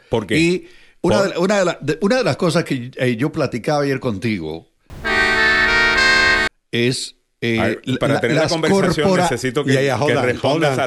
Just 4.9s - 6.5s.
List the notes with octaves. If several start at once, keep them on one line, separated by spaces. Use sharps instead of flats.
A3 D#4 F#4 G4
A4
A#4
C5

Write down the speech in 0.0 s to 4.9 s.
¿Por qué? Y una, Por- de, una, de la- de- una de las cosas que eh, yo platicaba ayer contigo